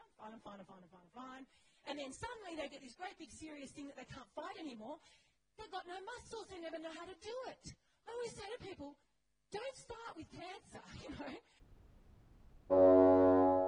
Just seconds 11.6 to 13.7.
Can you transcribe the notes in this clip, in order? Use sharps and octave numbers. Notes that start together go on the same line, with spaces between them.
F#2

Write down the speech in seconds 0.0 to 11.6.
I'm fine, I'm fine, I'm fine, I'm fine, I'm fine. And then suddenly they get this great big serious thing that they can't fight anymore. They've got no muscles. They never know how to do it. I always say to people, don't start with cancer, you know.